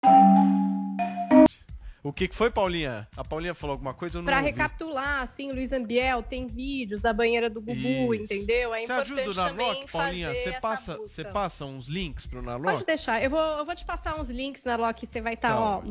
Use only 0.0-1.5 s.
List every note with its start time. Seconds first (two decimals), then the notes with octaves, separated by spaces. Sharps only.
0.03 G3 C#4 G5
0.36 G#5
0.99 F5
1.31 C4 D#4 D#5